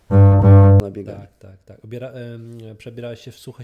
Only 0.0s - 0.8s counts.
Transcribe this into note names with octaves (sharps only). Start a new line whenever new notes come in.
G2
G2